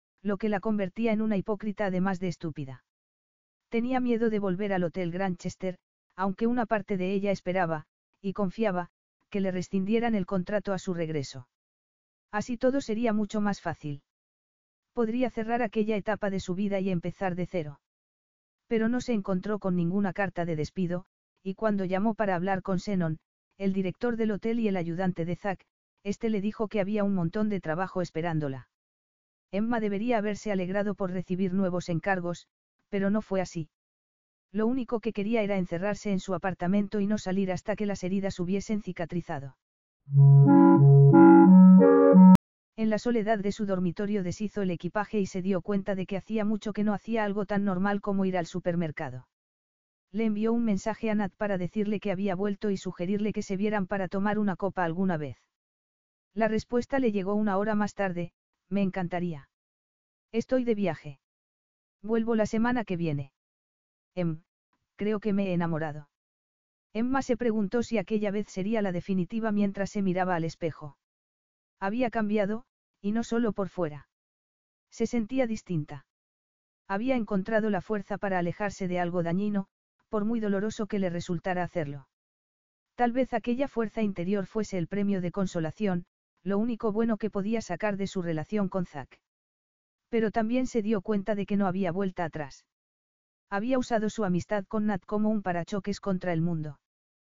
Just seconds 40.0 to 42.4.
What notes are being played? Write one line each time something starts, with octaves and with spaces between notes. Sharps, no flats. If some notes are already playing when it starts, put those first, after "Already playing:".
C#3
F#3 C#4 E4
C#3
F#3 C#4 E4
F#3
C#4 G4 A#4 C#5
F#3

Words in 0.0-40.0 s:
lo que la convertía en una hipócrita además de estúpida. Tenía miedo de volver al Hotel Granchester, aunque una parte de ella esperaba, y confiaba, que le rescindieran el contrato a su regreso. Así todo sería mucho más fácil. Podría cerrar aquella etapa de su vida y empezar de cero. Pero no se encontró con ninguna carta de despido, y cuando llamó para hablar con Senon, el director del hotel y el ayudante de Zack, este le dijo que había un montón de trabajo esperándola. Emma debería haberse alegrado por recibir nuevos encargos, pero no fue así. Lo único que quería era encerrarse en su apartamento y no salir hasta que las heridas hubiesen cicatrizado.